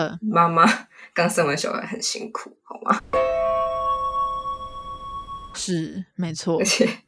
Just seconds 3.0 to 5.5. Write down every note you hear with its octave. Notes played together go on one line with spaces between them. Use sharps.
C5 D#5 E5 C#6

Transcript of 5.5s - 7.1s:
是没错，而且